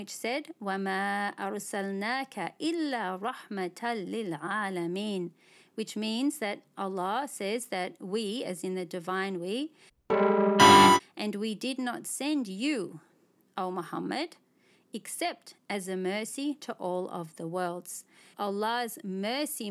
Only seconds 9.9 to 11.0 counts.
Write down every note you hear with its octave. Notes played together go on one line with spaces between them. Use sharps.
G3 G#3 A4 C#5
G2 D3 C#4 F4 G4 B5